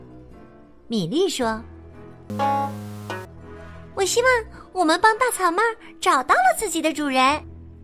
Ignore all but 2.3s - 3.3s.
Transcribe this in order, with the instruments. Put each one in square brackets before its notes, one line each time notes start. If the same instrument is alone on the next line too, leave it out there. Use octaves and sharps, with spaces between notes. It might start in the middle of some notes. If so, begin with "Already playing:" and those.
Already playing: [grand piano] G#2
[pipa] D3 G#3 C#4
F#3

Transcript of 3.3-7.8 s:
：“我希望我们帮大草帽找到了自己的主人。”